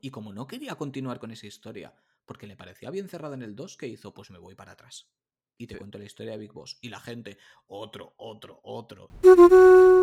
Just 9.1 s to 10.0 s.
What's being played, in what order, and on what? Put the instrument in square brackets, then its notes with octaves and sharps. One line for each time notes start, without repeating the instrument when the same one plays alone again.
[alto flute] F#4
F4
F#4